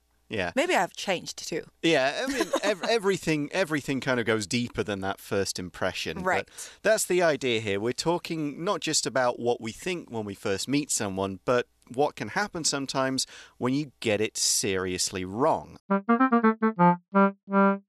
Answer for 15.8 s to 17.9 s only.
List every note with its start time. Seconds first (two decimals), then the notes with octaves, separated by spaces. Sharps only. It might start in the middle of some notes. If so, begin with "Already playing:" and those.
15.90 G3
16.09 A#3
16.20 C4
16.32 A#3
16.43 A3
16.62 A3
16.79 F3
17.14 G3
17.50 G3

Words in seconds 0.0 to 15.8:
Yeah. Maybe I've changed too. Yeah, I mean, ev everything everything kind of goes deeper than that first impression. Right. That's the idea here. We're talking not just about what we think when we first meet someone, but what can happen sometimes when you get it seriously wrong.